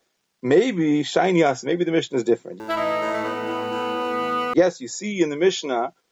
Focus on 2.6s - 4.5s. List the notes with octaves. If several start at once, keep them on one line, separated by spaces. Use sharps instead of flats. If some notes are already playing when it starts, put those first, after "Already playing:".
Already playing: A2
E4
E3 D#4
A2
A3
A2 B3
A2
A2
A2
E3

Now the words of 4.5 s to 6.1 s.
Yes, you see in the Mishnah